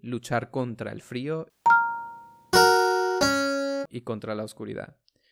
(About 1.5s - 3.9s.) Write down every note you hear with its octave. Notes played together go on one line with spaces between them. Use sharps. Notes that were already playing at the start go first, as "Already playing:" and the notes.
A#5 F6
F#4 A#4
C#4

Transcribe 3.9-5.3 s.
y contra la oscuridad.